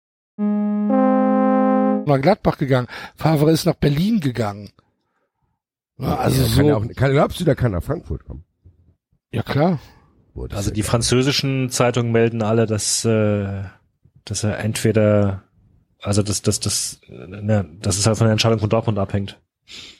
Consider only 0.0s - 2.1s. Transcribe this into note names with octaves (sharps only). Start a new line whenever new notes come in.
G#3
C4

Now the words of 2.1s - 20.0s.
nach Gladbach gegangen. Favre ist nach Berlin gegangen. Ja, also Ja, so, kann er auch, kann, glaubst du, der kann nach Frankfurt kommen? ja klar. Boah, Also die geil. französischen Zeitungen melden alle, dass, äh, dass er entweder, also dass, dass, dass, ne, dass es halt von der Entscheidung von Dortmund abhängt,